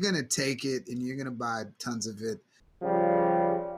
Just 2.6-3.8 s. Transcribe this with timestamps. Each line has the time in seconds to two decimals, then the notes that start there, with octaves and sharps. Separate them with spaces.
2.82 C#3 F3 G3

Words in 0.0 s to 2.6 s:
gonna take it and you're gonna buy tons of it